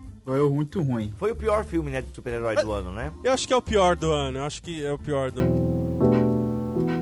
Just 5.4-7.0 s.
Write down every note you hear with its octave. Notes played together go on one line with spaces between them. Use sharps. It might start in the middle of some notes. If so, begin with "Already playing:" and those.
Already playing: E2 B2 F#3 C4 E4
B2 A3 D4 G4 B4
E3 B3 F#4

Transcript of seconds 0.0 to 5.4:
Foi muito ruim. Foi o pior filme, né, de super-herói do ano, né? Eu acho que é o pior do ano, eu acho que é o pior do